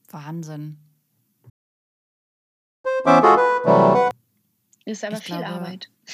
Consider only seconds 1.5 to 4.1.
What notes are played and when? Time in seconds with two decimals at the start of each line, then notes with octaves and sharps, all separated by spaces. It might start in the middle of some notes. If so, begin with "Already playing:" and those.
2.85 C5
3.06 E3 B3 C#4 C5 E5 D6
3.23 G#3 F4 F#4 G#4 A4
3.37 B4
3.66 C3 E3 F#3 G3 A3
3.94 B4 F#5